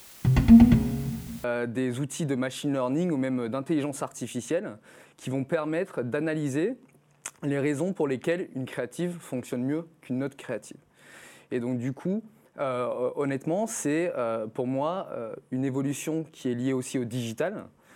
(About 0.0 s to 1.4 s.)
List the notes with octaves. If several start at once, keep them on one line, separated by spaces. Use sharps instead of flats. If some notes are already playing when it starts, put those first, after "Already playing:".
C3
C4
A#3
B3
C#3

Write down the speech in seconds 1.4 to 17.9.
des outils de machine learning ou même d'intelligence artificielle qui vont permettre d'analyser les raisons pour lesquelles une créative fonctionne mieux qu'une autre créative. Et donc du coup, euh, honnêtement, c'est euh, pour moi euh, une évolution qui est liée aussi au digital.